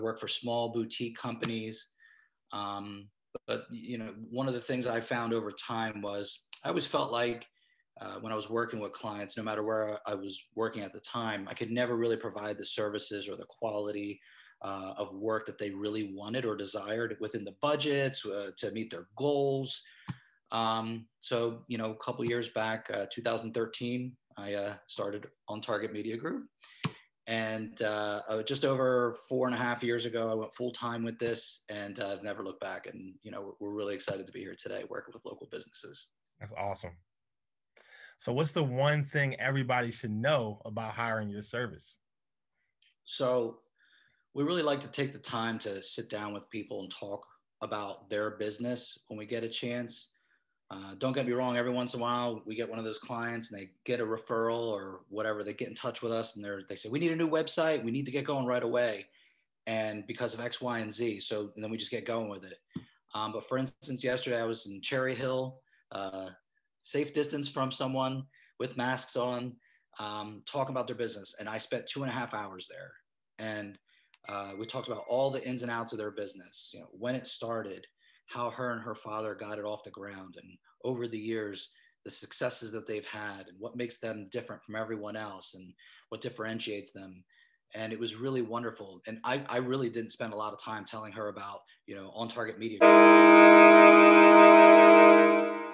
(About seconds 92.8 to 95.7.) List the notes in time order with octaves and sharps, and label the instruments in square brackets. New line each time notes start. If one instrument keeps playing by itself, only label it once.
[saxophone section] G#3 D#4 E4 A#4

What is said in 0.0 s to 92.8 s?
worked for small boutique companies. Um, but you know one of the things I found over time was I always felt like uh, when I was working with clients, no matter where I was working at the time, I could never really provide the services or the quality uh, of work that they really wanted or desired within the budgets uh, to meet their goals. Um, so, you know, a couple years back, uh, 2013, I uh, started on Target Media Group. And uh, uh, just over four and a half years ago, I went full time with this and I've never looked back. And, you know, we're, we're really excited to be here today working with local businesses. That's awesome. So, what's the one thing everybody should know about hiring your service? So, we really like to take the time to sit down with people and talk about their business when we get a chance. Uh, don't get me wrong, every once in a while we get one of those clients and they get a referral or whatever, they get in touch with us and they're, they say, We need a new website, we need to get going right away. And because of X, Y, and Z. So and then we just get going with it. Um, but for instance, yesterday I was in Cherry Hill, uh, safe distance from someone with masks on, um, talking about their business. And I spent two and a half hours there. And uh, we talked about all the ins and outs of their business, you know, when it started, how her and her father got it off the ground, and over the years, the successes that they've had, and what makes them different from everyone else, and what differentiates them. And it was really wonderful. And I, I really didn't spend a lot of time telling her about, you know, on Target Media